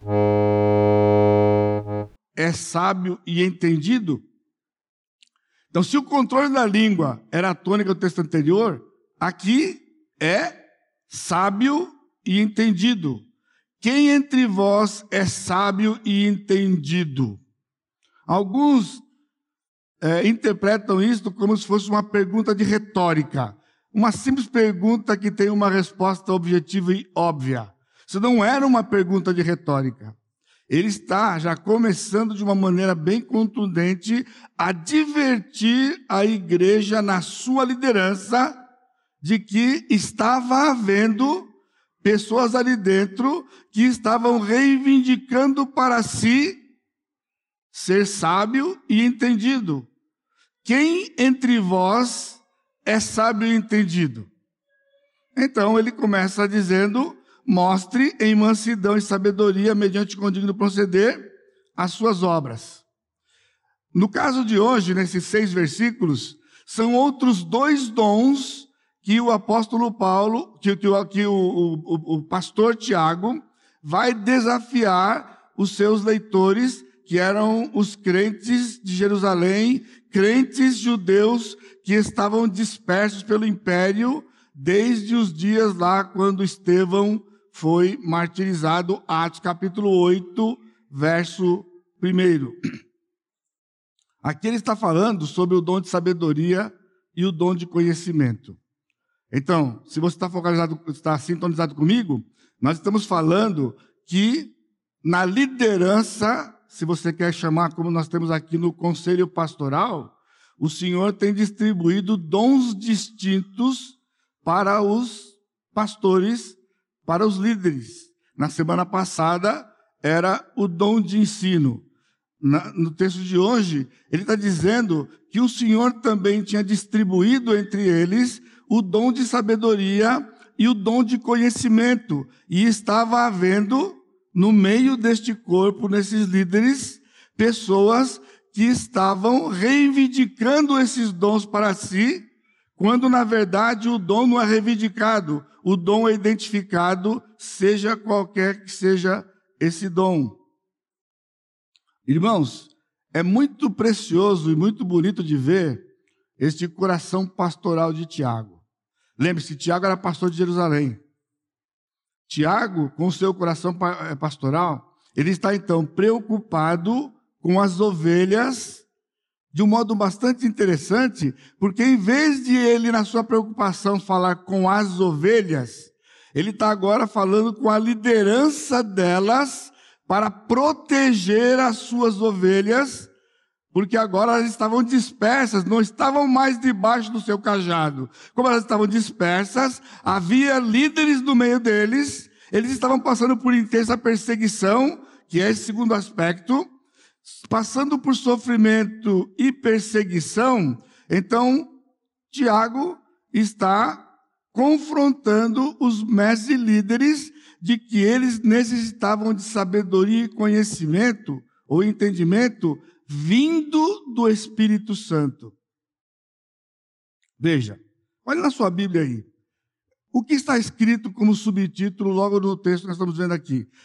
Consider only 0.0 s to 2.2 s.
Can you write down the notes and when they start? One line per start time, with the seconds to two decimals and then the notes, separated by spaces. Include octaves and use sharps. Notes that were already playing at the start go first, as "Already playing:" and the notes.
0.03 G#2
1.82 G#2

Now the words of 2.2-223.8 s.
é sábio e entendido? Então, se o controle da língua era a tônica do texto anterior, aqui é sábio e entendido. Quem entre vós é sábio e entendido? Alguns é, interpretam isto como se fosse uma pergunta de retórica. Uma simples pergunta que tem uma resposta objetiva e óbvia. Isso não era uma pergunta de retórica. Ele está já começando de uma maneira bem contundente a divertir a igreja na sua liderança de que estava havendo pessoas ali dentro que estavam reivindicando para si ser sábio e entendido. Quem entre vós é sábio e entendido? Então ele começa dizendo: mostre em mansidão e sabedoria, mediante condigno proceder, as suas obras. No caso de hoje, nesses seis versículos, são outros dois dons que o apóstolo Paulo, que, que, que o, o, o pastor Tiago, vai desafiar os seus leitores, que eram os crentes de Jerusalém, crentes judeus que estavam dispersos pelo império desde os dias lá quando Estevão foi martirizado, Atos capítulo 8, verso 1. Aqui ele está falando sobre o dom de sabedoria e o dom de conhecimento. Então, se você está focalizado, está sintonizado comigo, nós estamos falando que na liderança se você quer chamar como nós temos aqui no conselho pastoral, o Senhor tem distribuído dons distintos para os pastores, para os líderes. Na semana passada era o dom de ensino. Na, no texto de hoje, ele está dizendo que o Senhor também tinha distribuído entre eles o dom de sabedoria e o dom de conhecimento, e estava havendo no meio deste corpo, nesses líderes, pessoas que estavam reivindicando esses dons para si, quando na verdade o dom não é reivindicado, o dom é identificado, seja qualquer que seja esse dom. Irmãos, é muito precioso e muito bonito de ver este coração pastoral de Tiago. Lembre-se, Tiago era pastor de Jerusalém. Tiago, com seu coração eh, pastoral, ele está então preocupado com as ovelhas de um modo bastante interessante, porque em vez de ele, na sua preocupação, falar com as ovelhas, ele está agora falando com a liderança delas para proteger as suas ovelhas, porque agora elas estavam dispersas, não estavam mais debaixo do seu cajado. Como elas estavam dispersas, havia líderes no meio deles, eles estavam passando por intensa perseguição, que é esse segundo aspecto, passando por sofrimento e perseguição, então Tiago está confrontando os mestres líderes de que eles necessitavam de sabedoria e conhecimento ou entendimento vindo do Espírito Santo. Veja, olha na sua Bíblia aí. O que está escrito como subtítulo logo no texto que nós estamos vendo aqui?